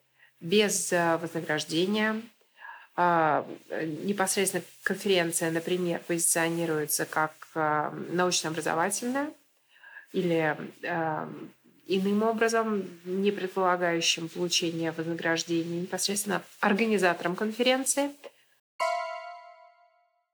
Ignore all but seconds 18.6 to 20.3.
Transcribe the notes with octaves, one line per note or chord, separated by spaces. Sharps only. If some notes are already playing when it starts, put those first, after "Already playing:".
E5 F5 B5 C6 F6 C#7